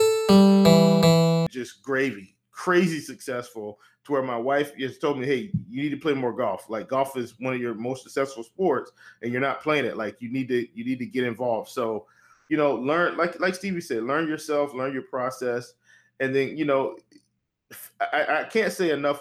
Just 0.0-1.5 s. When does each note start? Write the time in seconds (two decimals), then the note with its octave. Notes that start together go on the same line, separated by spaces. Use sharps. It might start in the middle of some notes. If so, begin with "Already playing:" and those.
Already playing: A4
0.29 G3
0.65 E3
1.03 E3